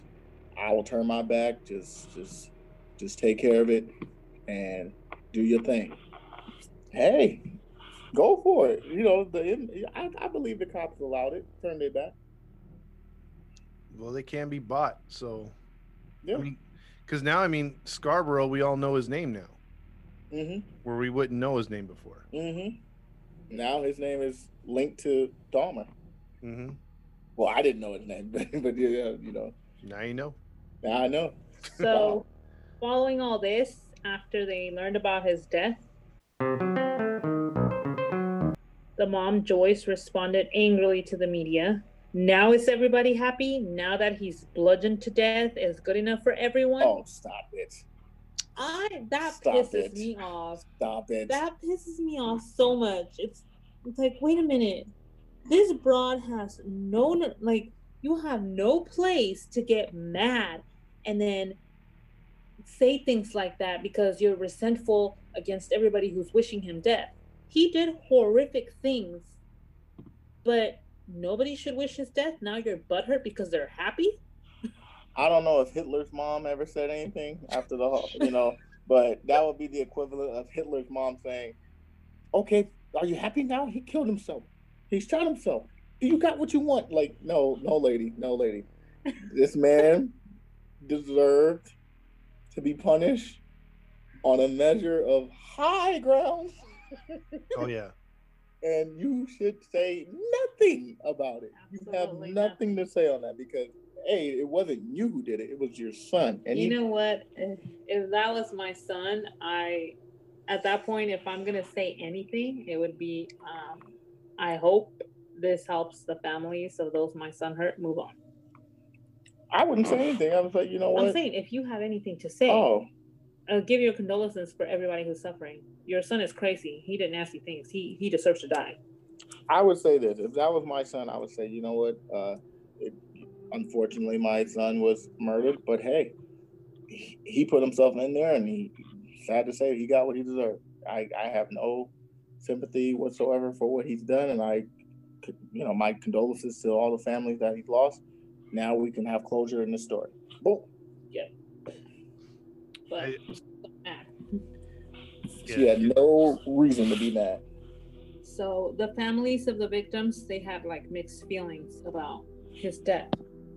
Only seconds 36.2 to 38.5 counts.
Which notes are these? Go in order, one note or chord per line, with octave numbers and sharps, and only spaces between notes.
C3
F#3
C4
A3
D#3
B1
C5
C#3
C5
F#3
D#2